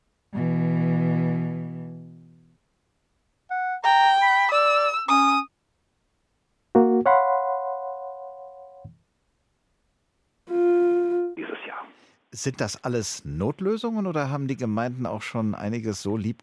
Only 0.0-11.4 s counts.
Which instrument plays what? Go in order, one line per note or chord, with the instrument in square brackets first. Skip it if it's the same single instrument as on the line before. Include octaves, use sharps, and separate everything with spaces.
[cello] B2 E3
[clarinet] F#5
[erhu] G5 [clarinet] A#5
[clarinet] B5
[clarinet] D5 [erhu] E6
[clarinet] C#4 [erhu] D#6
[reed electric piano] A#3 F#4
C#5 F5 F#5 B5 C6
[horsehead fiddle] F4